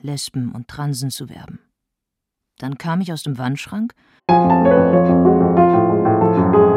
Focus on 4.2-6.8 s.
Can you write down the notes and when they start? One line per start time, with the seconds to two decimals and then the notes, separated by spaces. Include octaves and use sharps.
4.29 F3 G#5
4.44 F2
4.50 A5
4.61 A3 C#5
4.71 B4
4.77 F2
4.93 F3 C#5
5.09 F2
5.25 G#3 F#4
5.40 F2
5.57 F3 F4
5.73 A2
5.90 G#3
6.05 A2
6.21 F3 A4
6.37 F#2
6.53 G#3 G#4